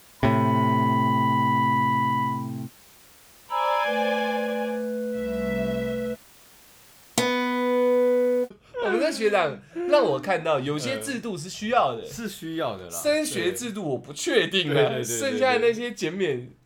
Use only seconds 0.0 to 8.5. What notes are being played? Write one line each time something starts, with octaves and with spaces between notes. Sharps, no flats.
A2 C3 B5
C5 D5 G#5 A#5 B5 E6
A3 B4
C2 E5
B3